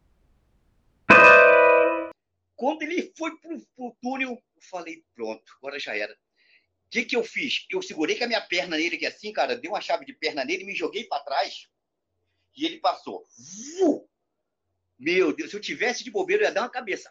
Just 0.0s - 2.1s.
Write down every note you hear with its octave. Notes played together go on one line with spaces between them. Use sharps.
E4 B4 C5 D5 D#5